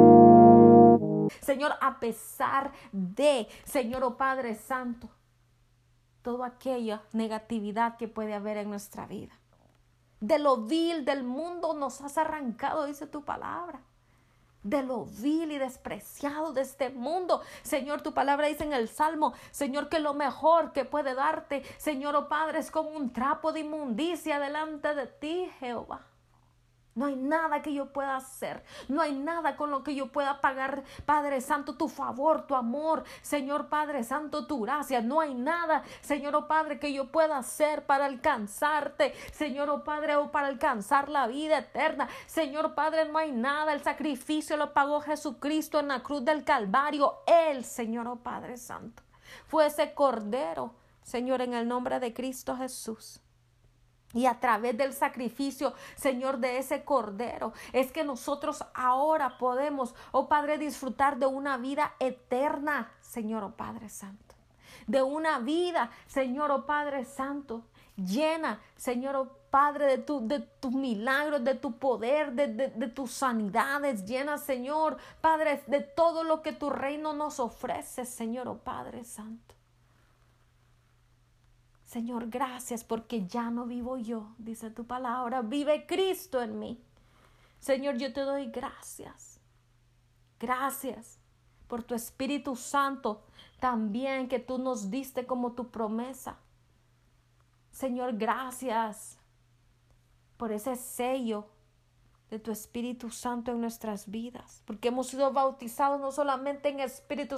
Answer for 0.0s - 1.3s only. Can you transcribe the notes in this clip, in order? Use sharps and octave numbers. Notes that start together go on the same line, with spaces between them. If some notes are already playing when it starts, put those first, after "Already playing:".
Already playing: G#2 D#3 A#3 F4
D#3 G#3